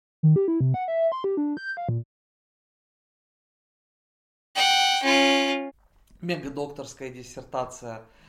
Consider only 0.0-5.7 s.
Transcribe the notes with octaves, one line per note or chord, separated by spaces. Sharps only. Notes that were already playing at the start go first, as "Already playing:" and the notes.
D#3
G4
E4
C3
F#5
E5
C6
G4
D4
G6
F5
A#2
F#5 G5
C#4 F4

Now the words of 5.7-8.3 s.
мегадокторская диссертация.